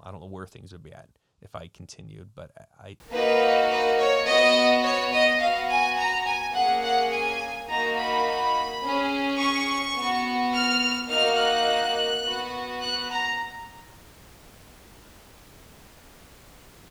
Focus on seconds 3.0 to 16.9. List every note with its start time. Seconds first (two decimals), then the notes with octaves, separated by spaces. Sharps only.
3.12 A#3 D#4 F#4 B4
3.70 B4
3.99 C#5
4.26 B3 F#4 D#5
4.83 C#5
5.12 D#5
5.40 B3 F#4 F5
5.68 G#5
5.97 A#5
6.26 G#5
6.54 A#3 C#4 G#4 F#5
6.82 F#5
7.11 G#5
7.68 A#3 D#4 F#4 A#5
7.97 B5
8.82 C#4 G#4
9.38 C#6
9.95 B3
10.00 F#4
10.53 F6
11.09 A#3 D#4 F#4 F6
11.37 F#6
12.23 B3 F#4
12.81 F#6
13.09 A#5